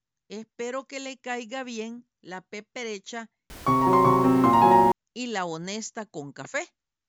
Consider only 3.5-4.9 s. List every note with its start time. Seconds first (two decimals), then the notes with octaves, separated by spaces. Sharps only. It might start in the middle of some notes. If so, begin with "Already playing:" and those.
3.66 C3 C#6
3.81 A#5
3.87 F#3
3.93 C6
4.05 C3 C#6
4.24 C4
4.43 A#2 C6
4.53 A#5
4.61 F#3 G#5
4.71 A#5